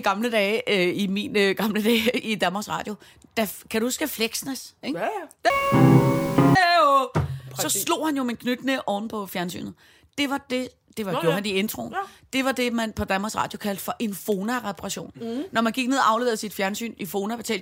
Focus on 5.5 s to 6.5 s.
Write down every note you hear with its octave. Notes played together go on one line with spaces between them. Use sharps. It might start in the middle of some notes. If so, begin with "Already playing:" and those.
Already playing: C#5
C#2 C3 E3
C#3 F3